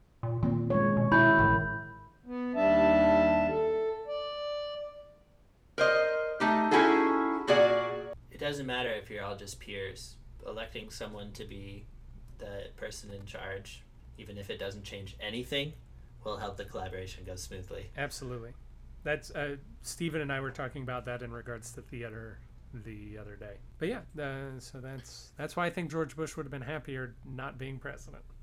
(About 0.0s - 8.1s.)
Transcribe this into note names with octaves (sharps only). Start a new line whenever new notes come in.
A#2
A#2 D#3 A#3 C4
G#3 C#5
B2
B2 E4 B5 G6
A1 A2 D#3
B3
D#2 G3 D4 E5 A5
A4
D5
A#4 C5 D#5
A3 D#4 G4
C#4 D#4 E4 F#4 G#4 A4
A#2 F#4 G#4 D5 F#5